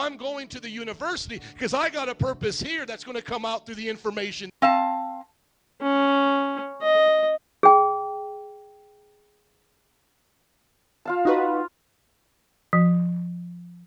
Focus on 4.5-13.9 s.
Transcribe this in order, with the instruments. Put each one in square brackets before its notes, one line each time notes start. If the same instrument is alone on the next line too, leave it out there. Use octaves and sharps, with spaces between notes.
[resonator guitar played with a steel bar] C4 F5 A5
[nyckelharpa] C#4
D#5
[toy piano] G#4 G5
[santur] F4 F5 A5
[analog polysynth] D#4 F#4 B4
[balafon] F3